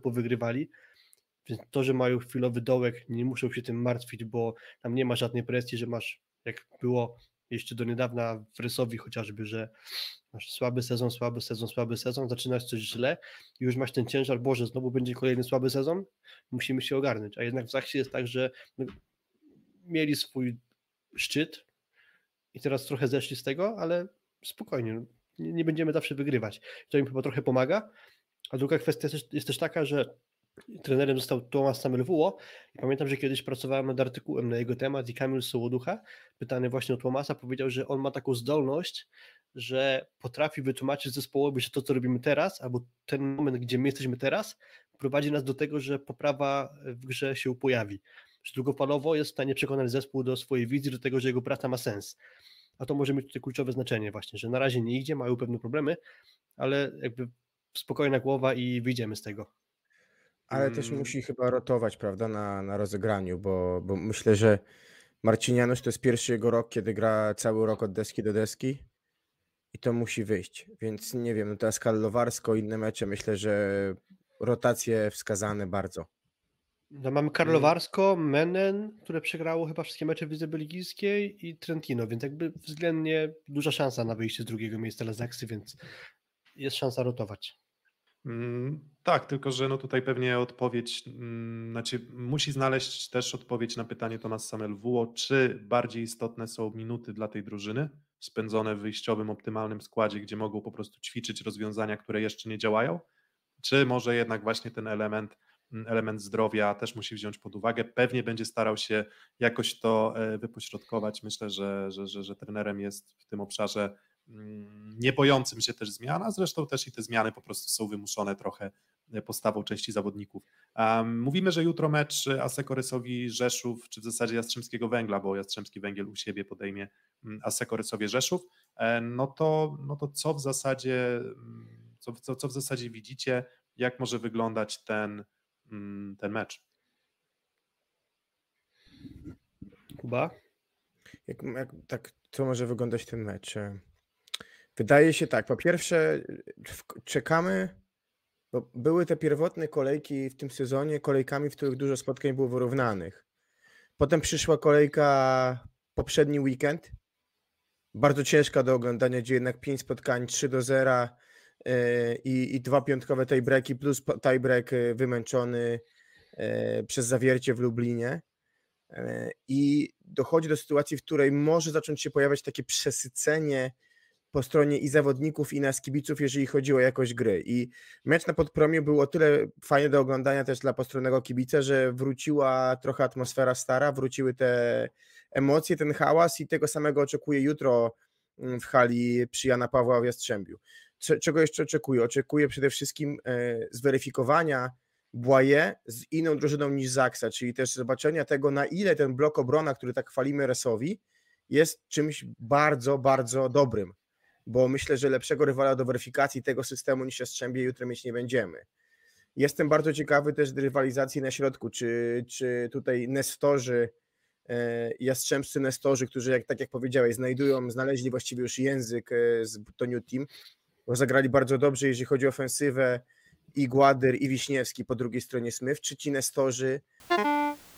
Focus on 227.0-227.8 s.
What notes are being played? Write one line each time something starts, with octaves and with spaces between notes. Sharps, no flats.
F4
G#3
D4